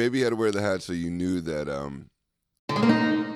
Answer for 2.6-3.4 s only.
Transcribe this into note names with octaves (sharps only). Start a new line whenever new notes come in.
D3
G#3
A#3
D#4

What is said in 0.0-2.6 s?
Maybe you had to wear the hat so you knew that um,